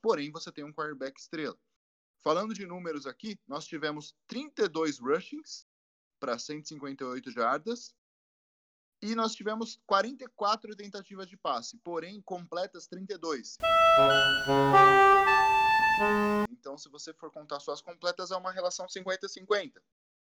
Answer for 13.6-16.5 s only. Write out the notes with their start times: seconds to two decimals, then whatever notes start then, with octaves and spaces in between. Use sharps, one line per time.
13.63 E5
13.97 C#3
14.10 F#6
14.47 C#3
14.73 G4
15.27 A5
15.82 A5
15.99 G#3